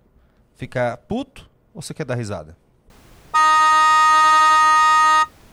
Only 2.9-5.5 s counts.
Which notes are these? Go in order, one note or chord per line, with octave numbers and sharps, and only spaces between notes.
A#5 D#6